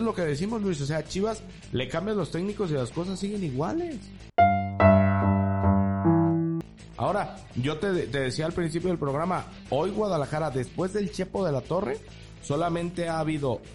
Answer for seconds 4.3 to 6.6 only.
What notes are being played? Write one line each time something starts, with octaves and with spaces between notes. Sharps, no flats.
G2 F5
G2 E5
G2
G2
E3